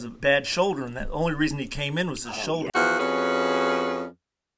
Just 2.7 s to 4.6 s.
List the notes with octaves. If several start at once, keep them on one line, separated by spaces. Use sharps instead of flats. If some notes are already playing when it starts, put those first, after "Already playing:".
E2 F3 F#4 F#5
F2 C#4 F#4 G#4 B4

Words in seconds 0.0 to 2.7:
a bad shoulder, and the only reason he came in was his oh, shoulder,